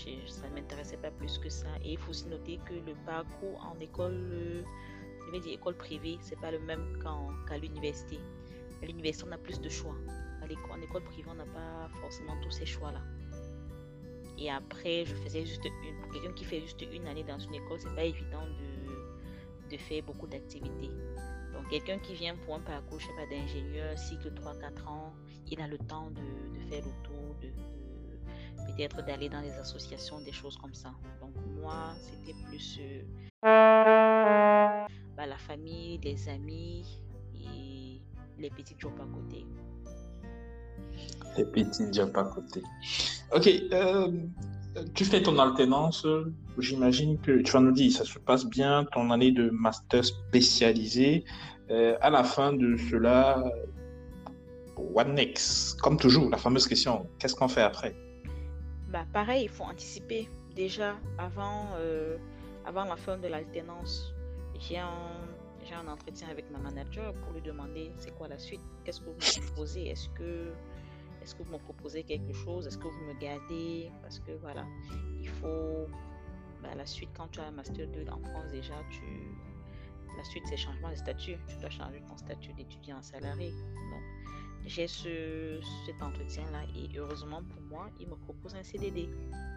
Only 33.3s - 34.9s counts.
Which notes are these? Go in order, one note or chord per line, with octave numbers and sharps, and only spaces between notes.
A3
A3
G#3